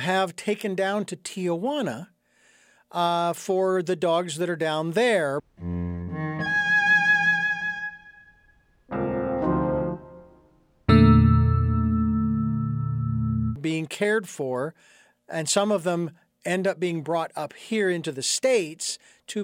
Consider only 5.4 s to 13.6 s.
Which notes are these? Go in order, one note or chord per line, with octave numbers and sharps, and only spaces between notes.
F2
D#3
G#5
D#1 C#2 C4 A#4
D2 C3 F3 D#4 F#4 C5
E2 A#2 D3 A3 E6